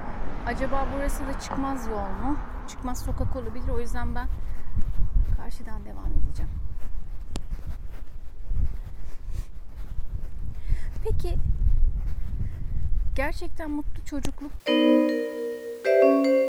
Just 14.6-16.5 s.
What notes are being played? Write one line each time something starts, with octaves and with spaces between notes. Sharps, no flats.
B3 D#4 A#4 C5 D5
A#4
G4 B4 C5 D5 E5
C#4
C5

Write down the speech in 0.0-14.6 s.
acaba burası da çıkmaz yol mu? Çıkmaz sokak olabilir. O yüzden ben karşıdan devam edeceğim. Peki gerçekten mutlu çocukluk